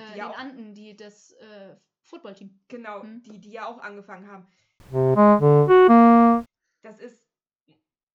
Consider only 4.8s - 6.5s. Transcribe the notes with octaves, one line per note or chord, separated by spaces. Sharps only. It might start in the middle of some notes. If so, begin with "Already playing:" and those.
C3
G#3
D3
F#4
A#3